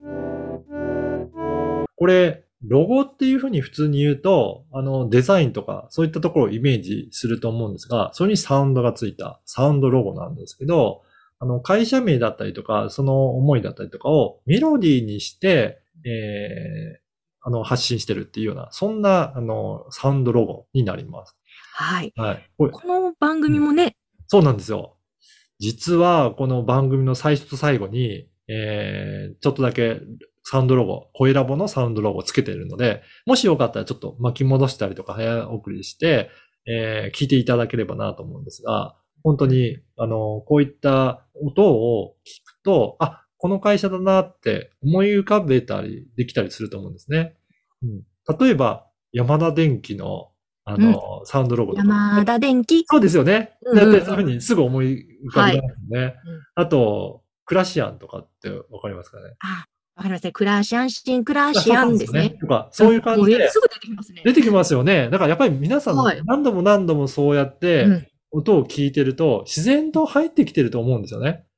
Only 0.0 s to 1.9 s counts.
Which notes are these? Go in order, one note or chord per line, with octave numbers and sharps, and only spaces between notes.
E2 C3 E3 D4
E2 B2 D4
E2 D3 E4